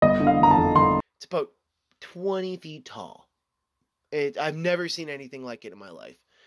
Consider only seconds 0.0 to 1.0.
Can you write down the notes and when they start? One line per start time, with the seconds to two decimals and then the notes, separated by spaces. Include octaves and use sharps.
0.02 G1 D#5
0.20 D3
0.27 F5
0.39 G1 A#5
0.51 A5
0.57 F2
0.75 G1 C6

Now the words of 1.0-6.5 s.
It's about 20 feet tall. It, I've never seen anything like it in my life.